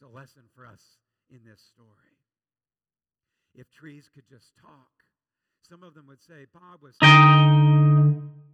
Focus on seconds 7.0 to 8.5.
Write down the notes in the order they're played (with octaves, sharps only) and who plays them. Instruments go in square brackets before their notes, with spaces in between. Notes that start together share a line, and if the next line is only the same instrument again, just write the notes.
[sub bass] D3 [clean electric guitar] D#4 D#5 G5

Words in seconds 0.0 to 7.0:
a lesson for us in this story. If trees could just talk, some of them would say, Bob was